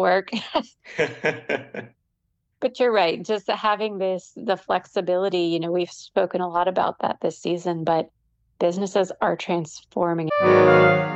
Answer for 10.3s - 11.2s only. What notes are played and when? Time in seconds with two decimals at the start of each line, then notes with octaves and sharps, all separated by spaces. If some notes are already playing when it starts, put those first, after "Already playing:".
Already playing: D5
10.39 G#2 D#3 F#3 B3
10.67 F5